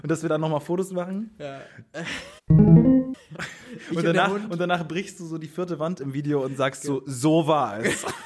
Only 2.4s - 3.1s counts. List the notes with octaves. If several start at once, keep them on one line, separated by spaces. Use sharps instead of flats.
D#3
G#3
E3
A#3
C4